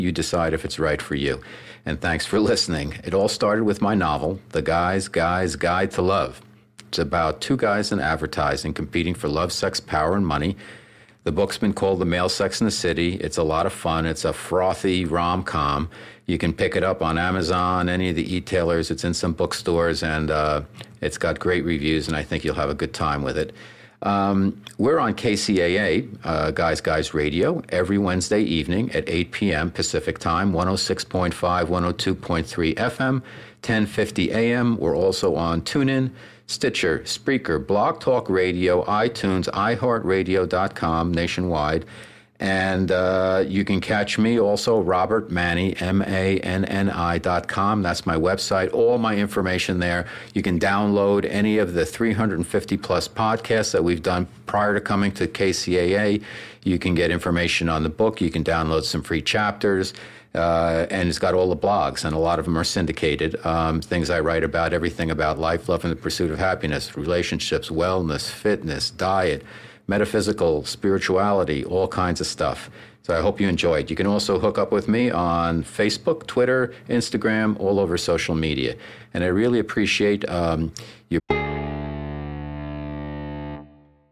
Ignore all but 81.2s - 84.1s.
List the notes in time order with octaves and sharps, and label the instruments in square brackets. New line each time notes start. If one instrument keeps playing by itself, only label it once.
[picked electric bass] D2 [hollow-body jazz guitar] G#4